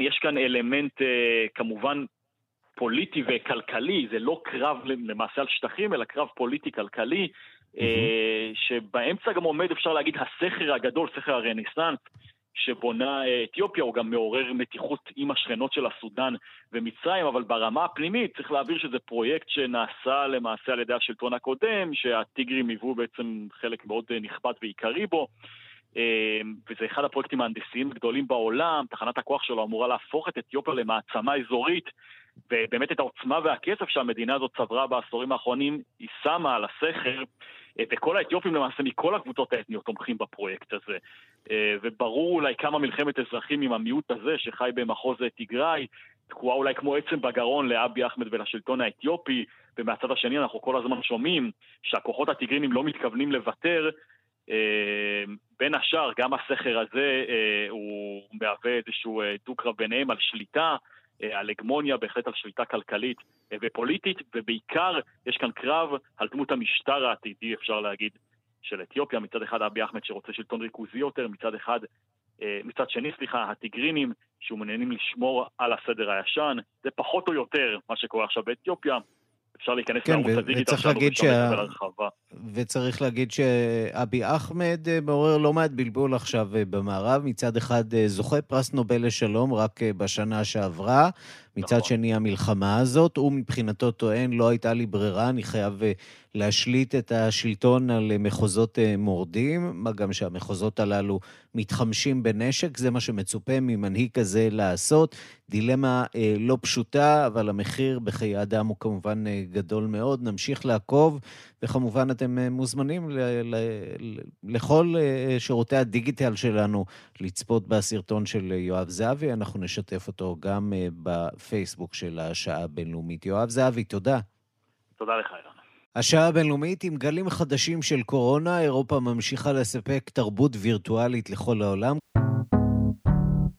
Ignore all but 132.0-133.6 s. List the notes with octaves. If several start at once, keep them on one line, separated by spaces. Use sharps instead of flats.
A2 C3
C#2 G#2 G#3 B3
E1 A1 D3 F#3